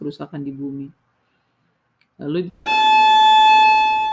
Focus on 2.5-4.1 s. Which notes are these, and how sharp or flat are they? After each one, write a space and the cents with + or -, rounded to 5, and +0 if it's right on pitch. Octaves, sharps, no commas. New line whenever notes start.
A5 -25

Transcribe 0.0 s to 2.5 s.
kerusakan di bumi lalu